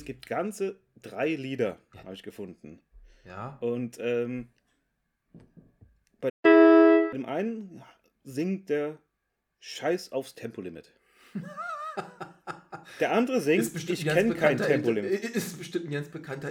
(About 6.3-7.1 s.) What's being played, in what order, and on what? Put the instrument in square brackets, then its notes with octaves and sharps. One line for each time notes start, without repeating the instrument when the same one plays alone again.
[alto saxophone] E4 [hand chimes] G#4